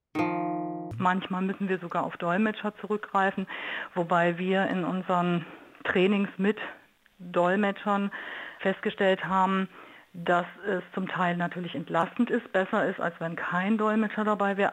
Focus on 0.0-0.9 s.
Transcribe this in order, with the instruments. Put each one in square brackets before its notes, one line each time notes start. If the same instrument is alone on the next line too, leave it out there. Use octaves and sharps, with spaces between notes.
[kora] D#3 F3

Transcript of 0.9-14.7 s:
Manchmal müssen wir sogar auf Dolmetscher zurückgreifen, wobei wir in unseren Trainings mit Dolmetschern festgestellt haben, dass es zum Teil natürlich entlastend ist, besser ist, als wenn kein Dolmetscher dabei wäre,